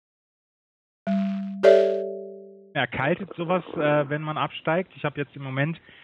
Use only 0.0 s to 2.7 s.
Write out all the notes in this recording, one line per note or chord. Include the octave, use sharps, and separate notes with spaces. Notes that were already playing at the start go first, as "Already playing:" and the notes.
G3
G4 A4 C#5 D5 E5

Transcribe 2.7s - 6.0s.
Erkaltet sowas, äh, wenn man absteigt? Ich habe jetzt im Moment